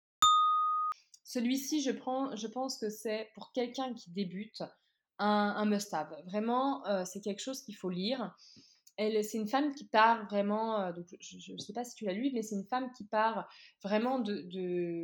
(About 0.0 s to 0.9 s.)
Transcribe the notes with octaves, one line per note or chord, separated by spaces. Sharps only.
D#6